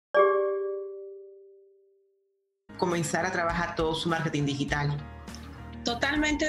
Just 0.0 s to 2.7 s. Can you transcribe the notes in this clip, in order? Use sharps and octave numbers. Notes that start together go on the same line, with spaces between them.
G4 G#4 D5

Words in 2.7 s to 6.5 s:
comenzar a trabajar todo su marketing digital. Totalmente